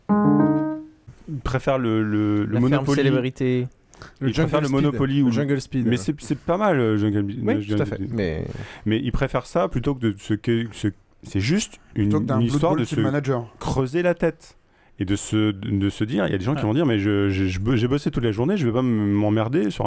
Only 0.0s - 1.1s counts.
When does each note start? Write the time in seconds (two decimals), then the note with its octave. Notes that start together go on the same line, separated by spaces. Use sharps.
0.09 G#3
0.24 D3
0.40 D#4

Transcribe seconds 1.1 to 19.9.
ils préfèrent le, le, le La ferme Monopoly. célébrité. Le ils préfèrent Jungle le Speed. Monopoly Le ou Jungle Speed. Mais c'est c'est pas mal le Jungle, Oui, le tout à Jungle fait. Speed. Mais Mais ils préfèrent ça plutôt que de ce que ce- c'est juste une, histoire de se Manager. creuser la tête et de se de, de se dire il y a des gens qui vont dire mais je je- je bo- j'ai bossé toute la journée je vais pas m'emmerder sur